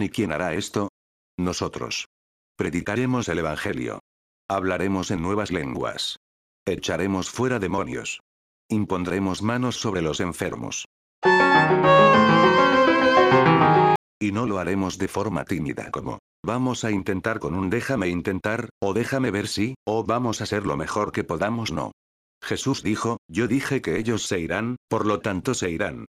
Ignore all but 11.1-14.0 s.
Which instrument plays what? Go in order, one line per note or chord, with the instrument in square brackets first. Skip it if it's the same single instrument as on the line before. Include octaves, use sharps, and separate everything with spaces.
[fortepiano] F#3 [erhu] A5
[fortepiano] C#4
D#3
F#3
[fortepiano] D#3 [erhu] C#5
[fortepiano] G#3
[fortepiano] A2 [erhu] C5
[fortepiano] E3
F#3
C#4
C4
E4
[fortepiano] C4 [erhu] C5
[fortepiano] F#4
C3
E3
[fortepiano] D#3 [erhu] G#4
[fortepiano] F#3